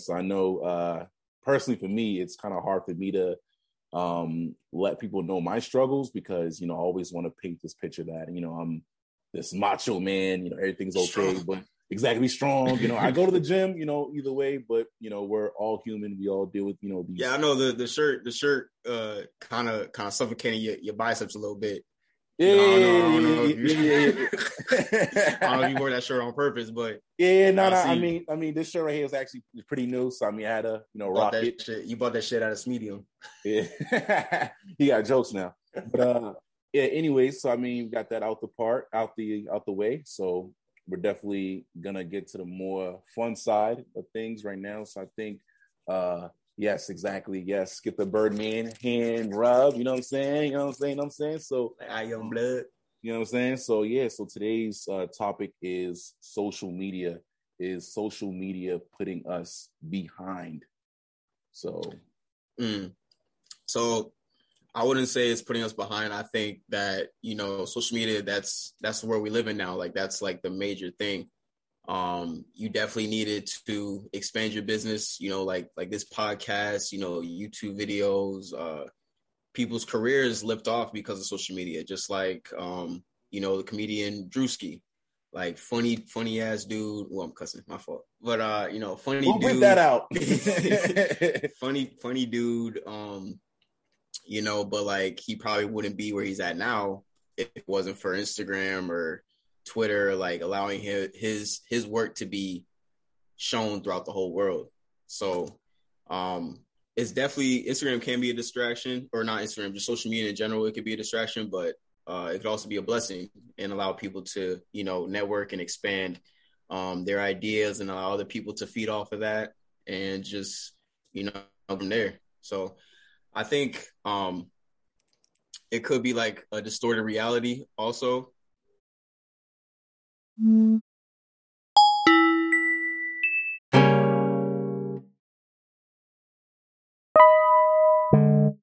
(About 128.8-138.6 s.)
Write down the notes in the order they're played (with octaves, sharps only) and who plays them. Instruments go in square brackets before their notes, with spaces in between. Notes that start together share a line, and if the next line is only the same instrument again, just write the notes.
[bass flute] A3
[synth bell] G#5
E4
B6
E7
[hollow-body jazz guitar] C#3 G3 A#3 C4 C#4
[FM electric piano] D#5 B5
[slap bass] D3 G#3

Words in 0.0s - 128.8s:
So I know, uh, personally, for me, it's kind of hard for me to um let people know my struggles because you know I always want to paint this picture that you know I'm this macho man, you know, everything's okay, strong. but exactly strong. You know, I go to the gym, you know, either way, but you know, we're all human. We all deal with, you know, these. Yeah, I know the the shirt, the shirt, uh, kind of kind of suffocating your, your biceps a little bit. Yeah, I don't know, if you, I don't know if you wore that shirt on purpose, but yeah, no, no. I mean, I mean, this shirt right here is actually pretty new, so I mean, I had to, you know, rock that it. Shit. You bought that shit out of Smedium. Yeah, he got jokes now. But uh, yeah, anyway, so I mean, we got that out the part, out the out the way. So we're definitely gonna get to the more fun side of things right now. So I think, uh, yes, exactly, yes, get the Birdman hand rub. You know what I'm saying? You know what I'm saying? You know what I'm saying? So I young blood. You know what I'm saying? So yeah, so today's uh, topic is social media. Is social media putting us behind? So, mm. so I wouldn't say it's putting us behind. I think that you know, social media that's that's where we live in now. Like that's like the major thing. Um, you definitely needed to expand your business. You know, like like this podcast. You know, YouTube videos. Uh, people's careers lift off because of social media. Just like um, you know, the comedian Drewski. Like funny, funny ass dude. Well, I'm cussing, my fault. But uh, you know, funny we'll dude. that out. funny, funny dude. Um, you know, but like he probably wouldn't be where he's at now if it wasn't for Instagram or Twitter, like allowing his his his work to be shown throughout the whole world. So um it's definitely Instagram can be a distraction, or not Instagram, just social media in general, it could be a distraction, but uh, it could also be a blessing and allow people to, you know, network and expand um, their ideas and allow other people to feed off of that and just, you know, from there. So I think um, it could be like a distorted reality also